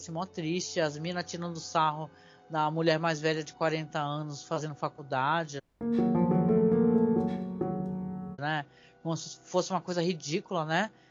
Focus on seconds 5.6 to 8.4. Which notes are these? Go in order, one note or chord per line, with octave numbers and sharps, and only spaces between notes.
A#3
F#3
F3
F#3
A3
A#3
A3
F#3
F#3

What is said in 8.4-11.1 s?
né? Como se fosse uma coisa ridícula, né?